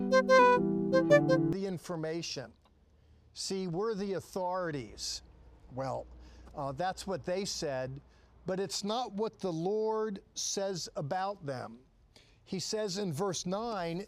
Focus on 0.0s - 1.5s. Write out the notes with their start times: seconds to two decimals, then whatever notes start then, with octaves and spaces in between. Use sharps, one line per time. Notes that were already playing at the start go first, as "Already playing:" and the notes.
Already playing: G3 B3
0.11 C5
0.28 C5
0.38 G3 B3 B4
0.56 E3 G3
0.92 E3 C5
1.10 D3 D5
1.28 E3 C5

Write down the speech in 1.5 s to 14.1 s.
the information. See, we're the authorities. Well, uh, that's what they said, but it's not what the Lord says about them. He says in verse 9,